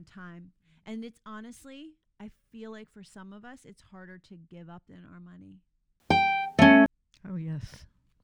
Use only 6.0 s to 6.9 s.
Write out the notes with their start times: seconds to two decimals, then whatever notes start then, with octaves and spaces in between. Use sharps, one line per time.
6.10 G5
6.59 A3 C#4